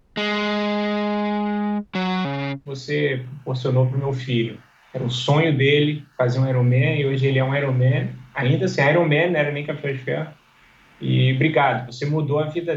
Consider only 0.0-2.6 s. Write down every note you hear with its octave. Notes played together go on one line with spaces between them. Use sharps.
G#3
F#3
C#3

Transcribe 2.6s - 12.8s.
você proporcionou para o meu filho. Era o sonho dele fazer um Ironman, e hoje ele é um Ironman. Ainda assim, Ironman não era nem café de ferro. E obrigado, você mudou a vida